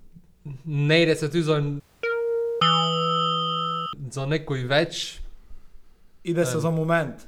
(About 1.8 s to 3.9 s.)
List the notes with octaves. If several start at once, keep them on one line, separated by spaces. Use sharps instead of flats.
A#4
E3 D#6 E6 G7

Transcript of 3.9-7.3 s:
za nekoj več, Ide se za moment.